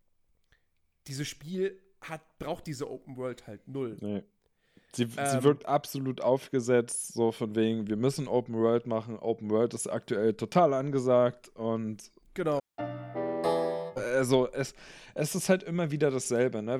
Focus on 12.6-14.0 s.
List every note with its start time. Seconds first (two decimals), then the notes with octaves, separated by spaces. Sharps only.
12.78 B1 D4 F5
13.15 E2 G3
13.44 E3 G#4 G#5 A5